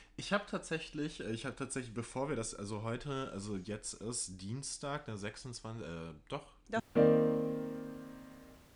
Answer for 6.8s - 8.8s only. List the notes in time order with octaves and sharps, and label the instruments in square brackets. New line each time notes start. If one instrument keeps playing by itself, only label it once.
[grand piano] D#3 A#3 C4 D5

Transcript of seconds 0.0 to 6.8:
ich habe tatsächlich, äh, ich habe tatsächlich, bevor wir das, also heute, also jetzt ist Dienstag, der 26, äh, doch, doch.